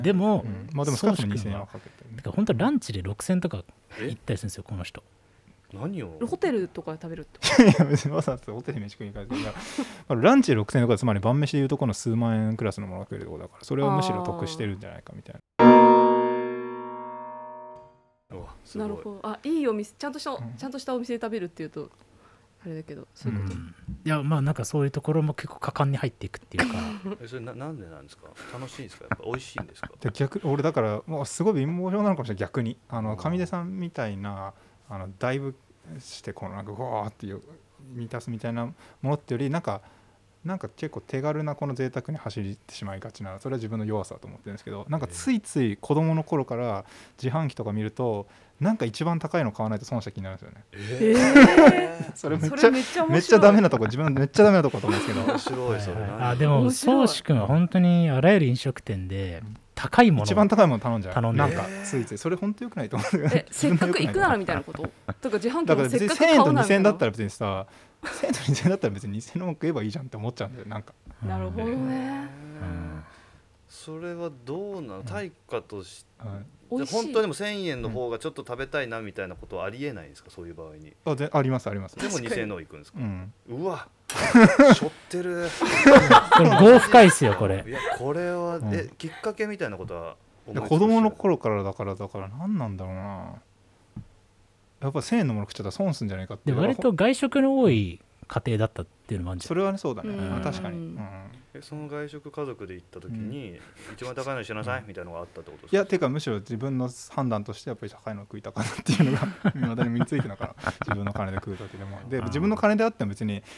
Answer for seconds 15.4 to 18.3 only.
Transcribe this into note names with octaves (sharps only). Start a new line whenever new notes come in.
B2 A#3